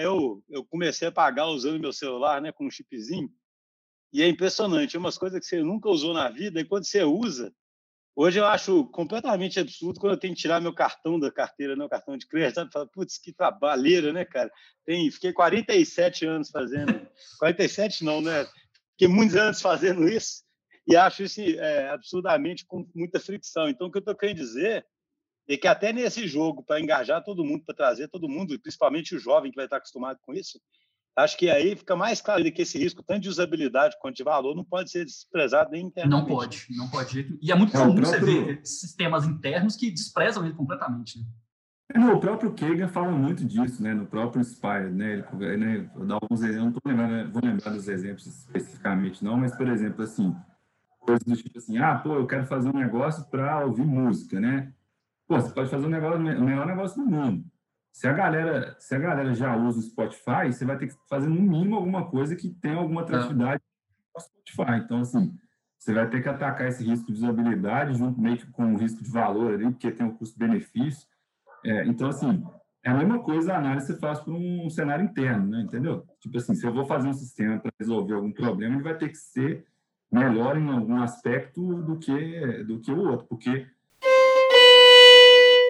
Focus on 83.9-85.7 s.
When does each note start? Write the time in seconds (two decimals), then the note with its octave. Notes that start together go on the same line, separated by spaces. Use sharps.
84.04 C5
84.52 B4